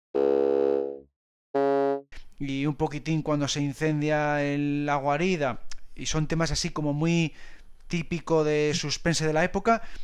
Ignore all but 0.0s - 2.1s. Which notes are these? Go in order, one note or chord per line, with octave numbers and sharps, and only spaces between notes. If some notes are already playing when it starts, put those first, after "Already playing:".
C#2
C#3